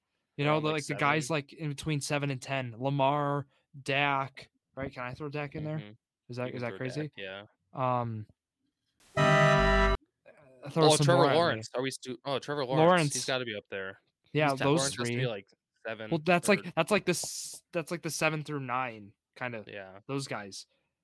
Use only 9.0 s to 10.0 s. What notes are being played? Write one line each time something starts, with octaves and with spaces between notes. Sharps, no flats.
D3 D#3 G3 B3 D#5 E5 B5
G1 E5